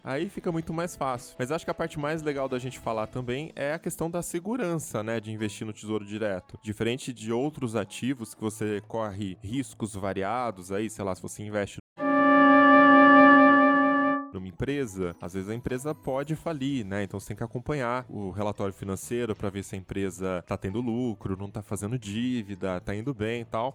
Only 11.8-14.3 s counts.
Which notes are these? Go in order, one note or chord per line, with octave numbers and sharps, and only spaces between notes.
C#4 D5